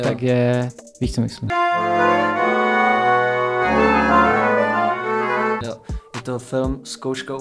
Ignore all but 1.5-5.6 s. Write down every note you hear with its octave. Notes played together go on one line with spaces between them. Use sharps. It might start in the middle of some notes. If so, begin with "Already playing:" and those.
Already playing: F4 F5
G#2 F3 A3
B4
C#5
D5
F5
A2 G#3 B3 F#4 F#5
B2 G#3 B3
D2 C#3 F#3 G#4 G#5
A4 A5
G#4 G#5
F4 F5
A2 G#3 A3 B3 A4
C#5
B3 B4
D4 D5
F4 F5
B2 A3 F#4 F#5
A3 A4
G#3 G#4
B4
A3 A4